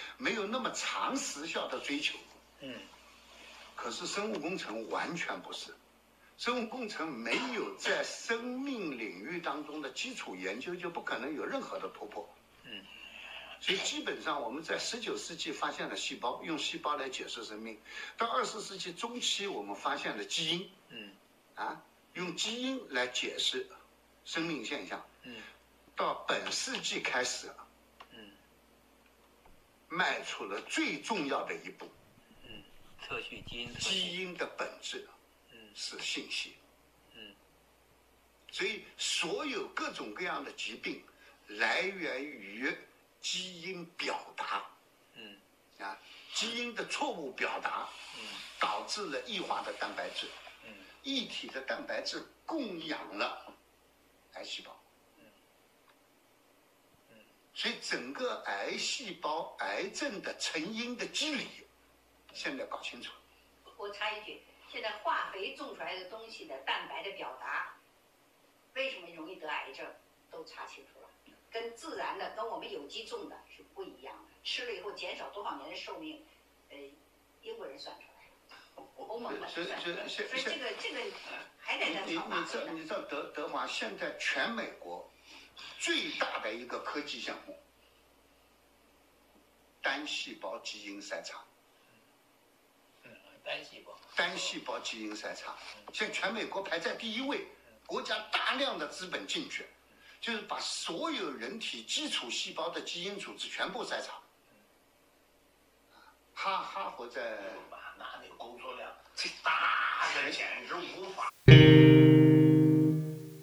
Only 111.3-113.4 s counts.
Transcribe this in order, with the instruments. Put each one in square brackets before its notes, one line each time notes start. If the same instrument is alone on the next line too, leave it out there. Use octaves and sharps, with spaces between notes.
[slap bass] C3 D#3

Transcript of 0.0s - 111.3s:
没有那么长时效的追求。嗯，可是生物工程完全不是，生物工程没有在生命领域当中的基础研究，就不可能有任何的突破。所以基本上我们在十九世纪发现了细胞，用细胞来解释生命；到二十世纪中期，我们发现了基因，嗯，啊，用基因来解释生命现象。嗯，到本世纪开始，嗯，迈出了最重要的一步。嗯测序基因，基因的本质嗯是信息。嗯，所以所有各种各样的疾病来源于基因表达，嗯。啊，基因的错误表达，嗯。导致了异化的蛋白质，嗯。异体的蛋白质供养了癌细胞，嗯。所以整个癌细胞癌症的成因的机理，现在搞清楚。我插一句，现在化肥种出来的东西的蛋白的表达，为什么容易得癌症，都查清楚。了，跟自然的、跟我们有机种的是不一样的，吃了以后减少多少年的寿命，呃，英国人算出来的，欧盟的所以算出来的，所以这个这个还在那你。你知道你知道德德华现在全美国最大的一个科技项目，单细胞基因筛查，嗯，单细胞。单细胞基因筛查，现在全美国排在第一位，国家大量的资本进去，就是把所有人体基础细胞的基因组织全部筛查。哈哈佛在吧，那那个工作量大的简直无法。